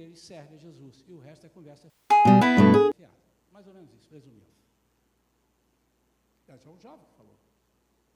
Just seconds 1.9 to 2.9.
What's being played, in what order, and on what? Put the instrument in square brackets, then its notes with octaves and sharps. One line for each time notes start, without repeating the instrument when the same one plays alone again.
[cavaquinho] G#4
[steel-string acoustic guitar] B2 G3
[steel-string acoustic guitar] B3 [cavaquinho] E4 B4
[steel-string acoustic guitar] G2 B2 A3
G#4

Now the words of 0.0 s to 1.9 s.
ele serve a Jesus, e o resto é conversa